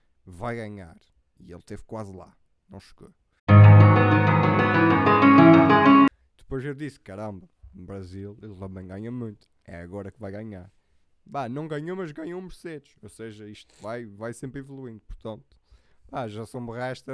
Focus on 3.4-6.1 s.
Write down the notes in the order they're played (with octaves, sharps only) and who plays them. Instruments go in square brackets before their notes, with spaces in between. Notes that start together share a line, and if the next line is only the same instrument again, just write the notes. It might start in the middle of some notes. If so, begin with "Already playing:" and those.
[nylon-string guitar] G#2 [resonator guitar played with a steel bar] D#3
[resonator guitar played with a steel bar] E2
F#3
B3
D#3
E2
F#3
B3
E3
F#2
G#3
C#4
E3
F#2
G#3
C#4